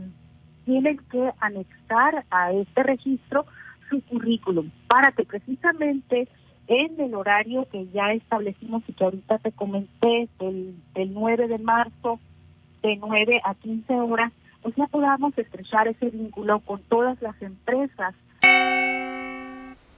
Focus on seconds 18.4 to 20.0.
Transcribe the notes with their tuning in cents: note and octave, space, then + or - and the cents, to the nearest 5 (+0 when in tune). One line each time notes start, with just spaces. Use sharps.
C4 +0 F#4 +40 F#5 +0